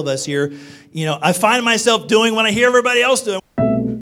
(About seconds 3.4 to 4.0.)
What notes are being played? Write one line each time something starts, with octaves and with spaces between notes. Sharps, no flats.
C2 B2 A3 E5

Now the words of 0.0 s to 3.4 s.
of us here. You know, I find myself doing what I hear everybody else doing.